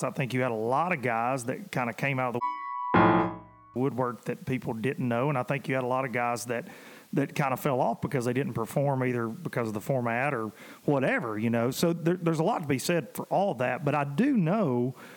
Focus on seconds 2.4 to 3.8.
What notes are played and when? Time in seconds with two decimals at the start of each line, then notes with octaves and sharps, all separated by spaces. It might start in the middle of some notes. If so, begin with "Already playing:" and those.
Already playing: B5 C#6
2.94 B1 A2 F3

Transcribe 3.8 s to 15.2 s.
woodwork that people didn't know, and I think you had a lot of guys that that kind of fell off because they didn't perform either because of the format or whatever, you know. So there, there's a lot to be said for all that, but I do know